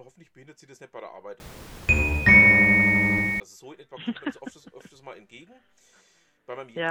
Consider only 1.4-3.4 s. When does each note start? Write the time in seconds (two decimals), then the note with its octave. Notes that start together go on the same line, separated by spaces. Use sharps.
1.89 D2 D#7
2.26 G#2 G3 A#6 C#7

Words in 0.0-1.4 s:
hoffentlich behindert Sie das nicht bei der Arbeit.